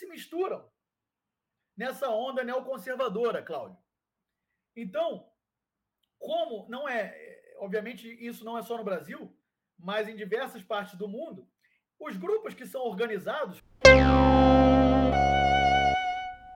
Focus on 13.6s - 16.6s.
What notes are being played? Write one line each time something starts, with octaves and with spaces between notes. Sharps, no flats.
C#2 C4 C5
F#5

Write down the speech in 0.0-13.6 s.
se misturam nessa onda neoconservadora, Cláudio. Então, como não é, obviamente isso não é só no Brasil, mas em diversas partes do mundo, os grupos que são organizados,